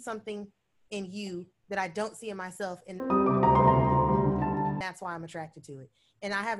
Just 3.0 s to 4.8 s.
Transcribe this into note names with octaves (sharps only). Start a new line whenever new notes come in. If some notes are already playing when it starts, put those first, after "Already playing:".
Already playing: C4
G3 D#6
C3 D6
D2 A#5
C3 C6
A#5
D2
D2
G3
D3
D3 A5